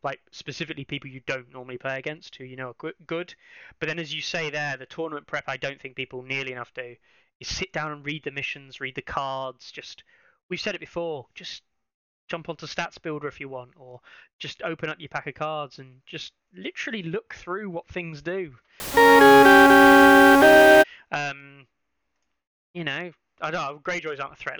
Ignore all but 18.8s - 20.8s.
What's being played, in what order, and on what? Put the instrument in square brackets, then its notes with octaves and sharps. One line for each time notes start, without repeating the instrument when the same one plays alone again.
[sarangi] C#4 [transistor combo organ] A#4
[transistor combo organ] G#4
G4
G4
[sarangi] D#4 [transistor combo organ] G4